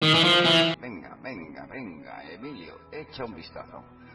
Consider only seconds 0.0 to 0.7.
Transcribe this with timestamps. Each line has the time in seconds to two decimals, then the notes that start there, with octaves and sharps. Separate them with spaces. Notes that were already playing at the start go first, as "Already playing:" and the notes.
0.03 D#3
0.14 E3
0.24 F3
0.45 E3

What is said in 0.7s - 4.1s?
Venga, venga, venga, Emilio, echa un vistazo.